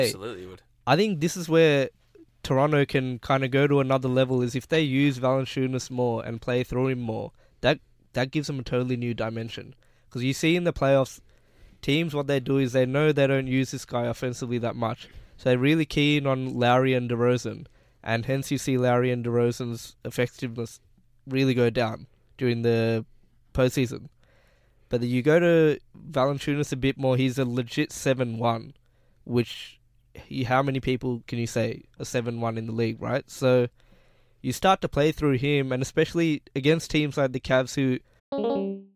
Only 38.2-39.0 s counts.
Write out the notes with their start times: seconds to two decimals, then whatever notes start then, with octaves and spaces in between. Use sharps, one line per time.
38.32 C#4
38.38 G#3
38.44 A#3
38.50 C#4
38.55 G3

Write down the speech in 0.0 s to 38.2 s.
Absolutely would. I think this is where Toronto can kind of go to another level, is if they use Valanciunas more and play through him more, that, that gives them a totally new dimension. Because you see in the playoffs, teams, what they do is they know they don't use this guy offensively that much. So they're really keen on Lowry and DeRozan, and hence you see Lowry and DeRozan's effectiveness really go down during the postseason. But you go to Valanciunas a bit more. He's a legit seven-one, which how many people can you say a seven-one in the league, right? So you start to play through him, and especially against teams like the Cavs, who